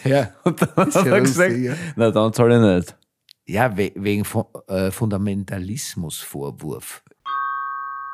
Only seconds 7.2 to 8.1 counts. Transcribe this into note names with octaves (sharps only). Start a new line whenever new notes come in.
C#6 D#6 G6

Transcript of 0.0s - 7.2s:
Ja. Und dann hat er lustig, gesagt, ja. na dann zahle ich nicht. Ja, we wegen äh, Fundamentalismusvorwurf.